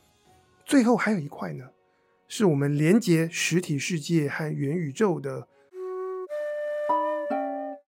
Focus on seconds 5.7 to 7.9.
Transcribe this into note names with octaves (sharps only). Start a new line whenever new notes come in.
F#4
D5
D#4 B5
C#4 E5 G5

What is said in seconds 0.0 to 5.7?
最后还有一块呢，是我们连接实体世界和元宇宙的